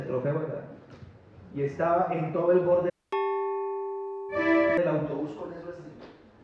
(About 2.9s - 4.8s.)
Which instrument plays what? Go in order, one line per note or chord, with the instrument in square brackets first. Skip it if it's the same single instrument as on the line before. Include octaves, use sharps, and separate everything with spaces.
[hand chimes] G4 A5
[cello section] E4 D5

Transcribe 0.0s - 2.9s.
trofeo, ¿verdad? Y estaba en todo el borde